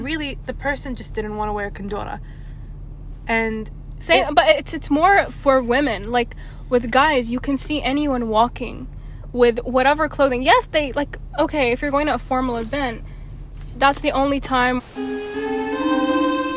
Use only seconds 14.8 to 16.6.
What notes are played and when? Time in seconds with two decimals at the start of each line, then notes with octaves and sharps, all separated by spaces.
14.95 C4 G#4
15.34 C#4 A4
15.46 C4
15.58 C#4
15.72 D4 C5
15.81 D#4
15.91 C4 D4
16.10 D4 E4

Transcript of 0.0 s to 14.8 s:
really the person just didn't want to wear a kandora. And Say, it- but it's it's more for women. Like with guys, you can see anyone walking with whatever clothing. Yes, they like okay. If you're going to a formal event, that's the only time